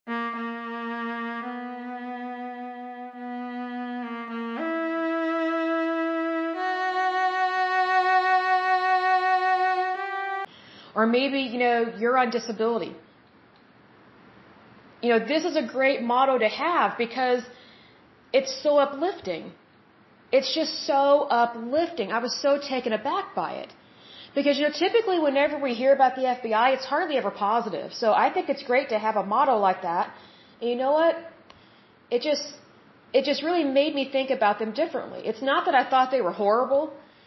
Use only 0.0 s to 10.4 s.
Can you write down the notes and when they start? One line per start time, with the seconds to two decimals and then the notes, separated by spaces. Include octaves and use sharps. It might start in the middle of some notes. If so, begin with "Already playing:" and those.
0.08 A#3
0.37 A#3
1.48 B3
3.18 B3
4.03 A#3
4.30 A#3
4.58 E4
6.56 F#4
9.94 G4